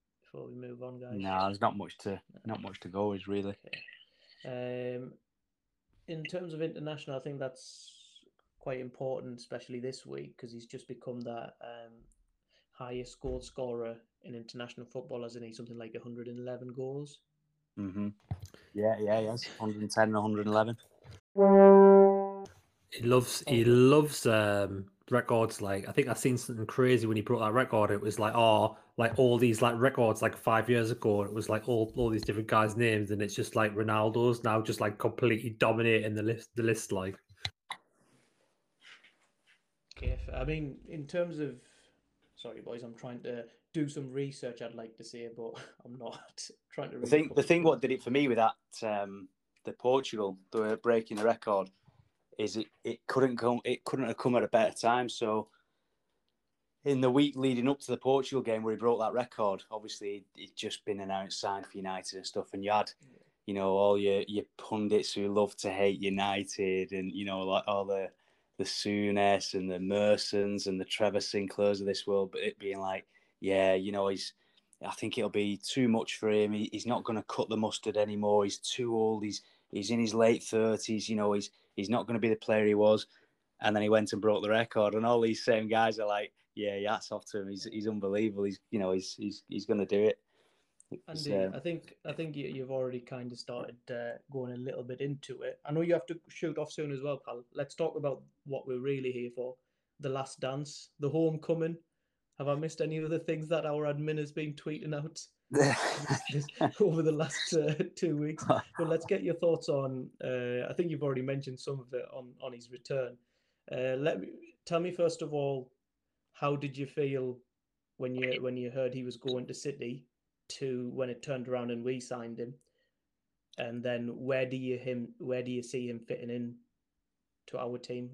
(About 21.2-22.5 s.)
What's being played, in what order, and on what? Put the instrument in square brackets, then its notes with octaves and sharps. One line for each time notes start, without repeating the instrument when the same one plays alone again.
[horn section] G3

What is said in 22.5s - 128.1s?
He loves he loves um, records. Like I think I've seen something crazy when he brought that record. It was like oh, like all these like records like five years ago. It was like all all these different guys' names, and it's just like Ronaldo's now just like completely dominating the list. The list like. Okay, I mean, in terms of, sorry boys, I'm trying to do some research. I'd like to say, but I'm not trying to. The thing, the thing, what did it for me with that um, the Portugal, they were breaking the record, is it it couldn't come, it couldn't have come at a better time. So in the week leading up to the Portugal game where he broke that record, obviously it just been announced signed for United and stuff, and you had. You know all your your pundits who love to hate United, and you know like all the the Souness and the Mersons and the Trevor Sinclairs of this world, but it being like, yeah, you know, he's. I think it'll be too much for him. He, he's not going to cut the mustard anymore. He's too old. He's he's in his late thirties. You know, he's he's not going to be the player he was. And then he went and broke the record. And all these same guys are like, yeah, hats off to him. He's he's unbelievable. He's you know he's he's he's going to do it. Andy, uh, I think I think you, have already kind of started uh, going a little bit into it. I know you have to shoot off soon as well, pal. Let's talk about what we're really here for: the last dance, the homecoming, have I missed any of the things that our admin has been tweeting out over the last uh, two weeks? But let's get your thoughts on. Uh, I think you've already mentioned some of it on on his return. Uh, let me tell me first of all, how did you feel when you when you heard he was going to City to when it turned around and we signed him? And then where do you him where do you see him fitting in to our team